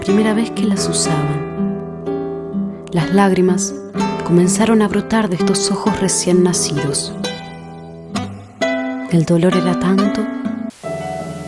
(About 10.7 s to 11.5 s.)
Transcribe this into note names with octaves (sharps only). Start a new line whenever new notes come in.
E2 D3 F#3 E5
F#5
E2 D3 F#3 E5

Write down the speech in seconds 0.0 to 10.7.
primera vez que las usaban. Las lágrimas comenzaron a brotar de estos ojos recién nacidos. El dolor era tanto,